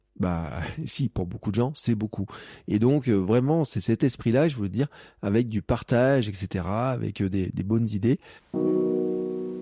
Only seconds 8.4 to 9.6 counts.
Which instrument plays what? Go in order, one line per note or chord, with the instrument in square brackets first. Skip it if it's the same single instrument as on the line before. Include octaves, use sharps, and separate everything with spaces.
[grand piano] D#3 F#3 B3 D#4 F#4